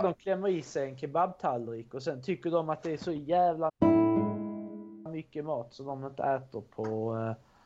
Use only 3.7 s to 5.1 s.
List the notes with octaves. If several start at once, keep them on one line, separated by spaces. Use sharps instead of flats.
A2 E4
G#3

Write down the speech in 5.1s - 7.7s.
mycket mat så de inte äter på eh,